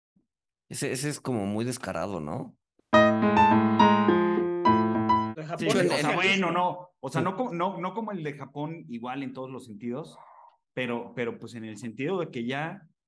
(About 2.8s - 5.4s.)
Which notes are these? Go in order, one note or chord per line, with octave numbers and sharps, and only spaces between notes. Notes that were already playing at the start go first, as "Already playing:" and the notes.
A2 D#5
G#3
A5
A2
G#3 A#5
F3
F3
A2 B5
A2
B5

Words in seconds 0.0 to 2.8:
Ese, ese es como muy descarado, ¿no?